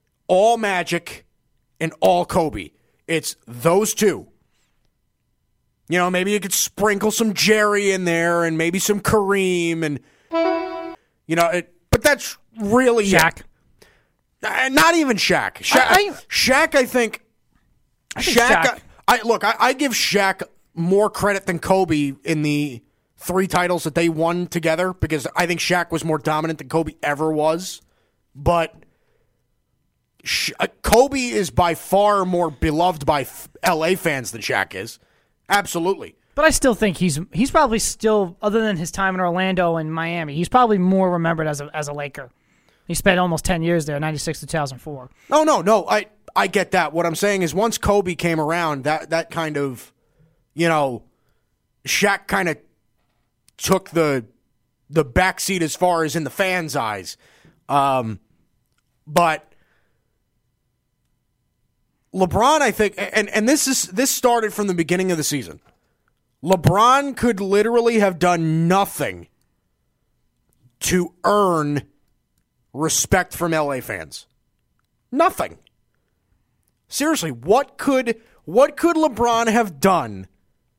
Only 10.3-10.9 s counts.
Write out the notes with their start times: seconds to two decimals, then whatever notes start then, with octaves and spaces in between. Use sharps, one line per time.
10.33 E4
10.45 F#4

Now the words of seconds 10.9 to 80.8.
you know, it, but that's really. Shaq. Uh, not even Shaq. Shaq, I- I- Shaq, I think. think Shaq, Shaq- I, look. I, I give Shaq more credit than Kobe in the three titles that they won together because I think Shaq was more dominant than Kobe ever was. But uh, Kobe is by far more beloved by LA fans than Shaq is. Absolutely. But I still think he's he's probably still, other than his time in Orlando and Miami, he's probably more remembered as a as a Laker. He spent almost ten years there, ninety six to two thousand four. No, no, no. I I get that. What I'm saying is, once Kobe came around, that that kind of, you know, Shaq kind of took the the back seat as far as in the fans' eyes. Um, but LeBron, I think, and and this is this started from the beginning of the season. LeBron could literally have done nothing to earn respect from LA fans. Nothing. Seriously, what could what could LeBron have done